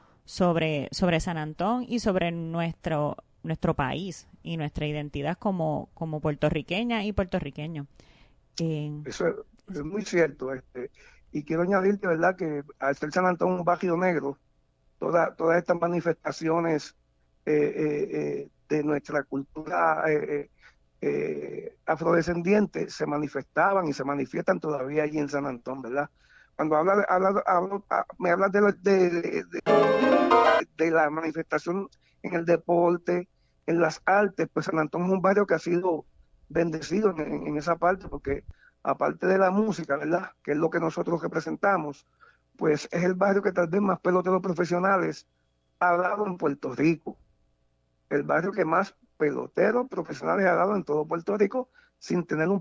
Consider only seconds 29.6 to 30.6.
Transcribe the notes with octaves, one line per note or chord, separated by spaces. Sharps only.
E3 G#3 A3 C#4 D5
C5
C4 C#4 D#4 C5
D4 F4
A#4 B4 F5 A#5 C6 D#6
D#5 E5 G5 C6 F#6 G6